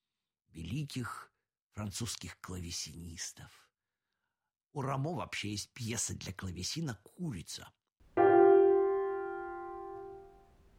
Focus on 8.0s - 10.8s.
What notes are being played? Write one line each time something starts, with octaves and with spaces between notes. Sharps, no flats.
F4 G4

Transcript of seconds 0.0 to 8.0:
великих французских клавесинистов. У Рамо вообще есть пьеса для клавесина «Курица»,